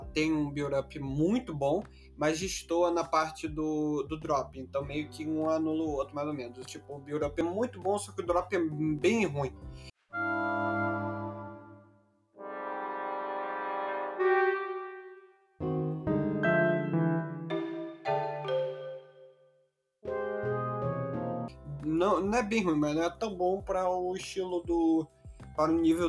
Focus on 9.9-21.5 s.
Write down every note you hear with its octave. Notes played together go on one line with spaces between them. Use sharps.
G#2 D4 E4 F5
F2 G#2 G3
F#4 G4
D#3 C4 F#4
D3 G3 G#3 D#4
F3 E5 G6
E3
E4 G4 D#5
D3 G#4 A4 D5 E5 G5
G4 C5
G#3 G4 C5
B2 G#4
C3 E3 C#5
F3 A#3 D#4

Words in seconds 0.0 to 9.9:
tem um build-up muito bom, mas destoa na parte do, do drop. Então meio que um anula o outro, mais ou menos. Tipo, o build-up é muito bom, só que o drop é bem ruim.